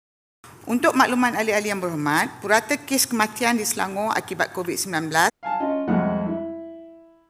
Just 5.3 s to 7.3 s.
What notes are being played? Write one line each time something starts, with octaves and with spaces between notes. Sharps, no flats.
F5 G#5 A5
C#4 F4 D#5
C2 F2 F3 G#3 A3 F#5
E4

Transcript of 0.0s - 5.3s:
Untuk makluman ahli-ahli yang berhormat, purata kes kematian di Selangor akibat COVID-19